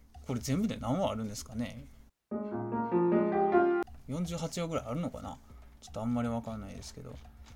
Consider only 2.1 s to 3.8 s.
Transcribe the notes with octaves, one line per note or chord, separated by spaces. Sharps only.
G#3
A#2
A#3
F3
G#3
G4
F4